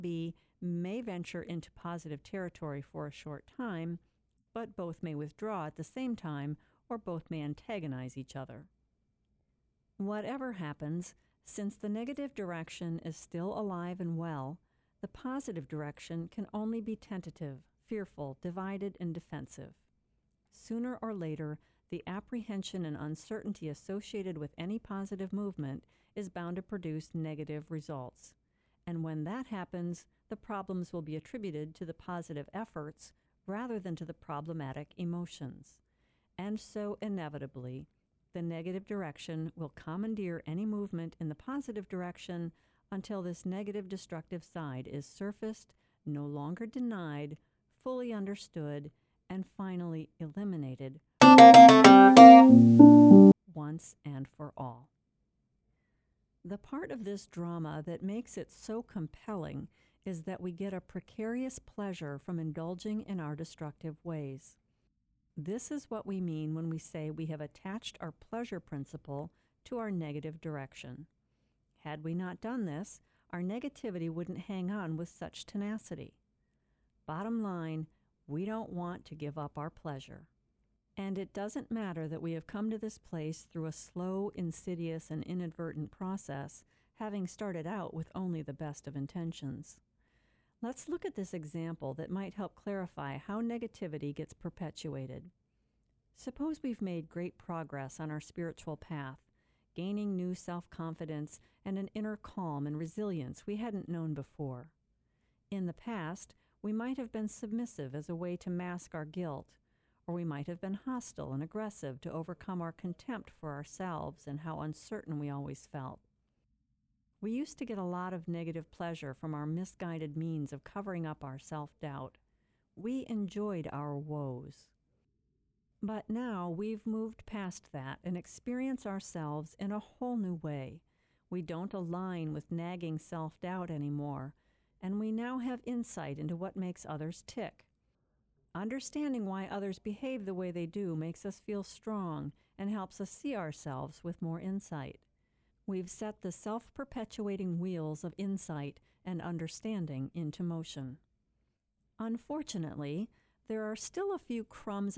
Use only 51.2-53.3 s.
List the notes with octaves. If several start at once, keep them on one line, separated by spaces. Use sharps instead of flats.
C4 D4
A#3
A#3 C4
A3
G3 C4
A#3 C4
A#2
D4
G3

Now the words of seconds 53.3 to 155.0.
once and for all. The part of this drama that makes it so compelling is that we get a precarious pleasure from indulging in our destructive ways. This is what we mean when we say we have attached our pleasure principle to our negative direction. Had we not done this, our negativity wouldn't hang on with such tenacity. Bottom line, we don't want to give up our pleasure. And it doesn't matter that we have come to this place through a slow, insidious, and inadvertent process, having started out with only the best of intentions. Let's look at this example that might help clarify how negativity gets perpetuated. Suppose we've made great progress on our spiritual path, gaining new self confidence and an inner calm and resilience we hadn't known before. In the past, we might have been submissive as a way to mask our guilt or we might have been hostile and aggressive to overcome our contempt for ourselves and how uncertain we always felt. We used to get a lot of negative pleasure from our misguided means of covering up our self doubt. We enjoyed our woes. But now we've moved past that and experience ourselves in a whole new way. We don't align with nagging self doubt anymore, and we now have insight into what makes others tick. Understanding why others behave the way they do makes us feel strong and helps us see ourselves with more insight. We've set the self perpetuating wheels of insight and understanding into motion. Unfortunately, there are still a few crumbs